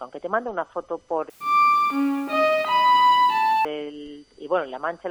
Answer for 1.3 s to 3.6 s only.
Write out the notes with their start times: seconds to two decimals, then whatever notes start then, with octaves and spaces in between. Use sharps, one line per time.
1.44 D6
1.93 C#4
2.30 D#5
2.68 B5
3.32 A5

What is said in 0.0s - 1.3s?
aunque te mande una foto por